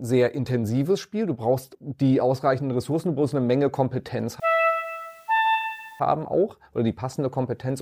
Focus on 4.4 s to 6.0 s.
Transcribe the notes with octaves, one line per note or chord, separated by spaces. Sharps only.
E5
A5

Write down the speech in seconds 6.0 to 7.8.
haben auch, oder die passende Kompetenz Kompetenz,